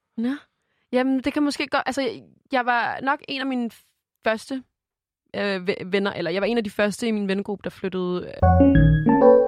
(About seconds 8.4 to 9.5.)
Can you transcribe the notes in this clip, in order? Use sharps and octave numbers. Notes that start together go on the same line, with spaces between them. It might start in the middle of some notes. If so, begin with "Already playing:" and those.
F2 C#5 F#5
C#4
A#1 D#3 G#6
A#3 C#4 A5
A4 B4 C#5 G5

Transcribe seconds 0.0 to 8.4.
nå. Jamen, det kan måske godt... Altså, jeg, jeg var nok en af mine første øh, ve- venner, eller jeg var en af de første i min vennegruppe, der flyttede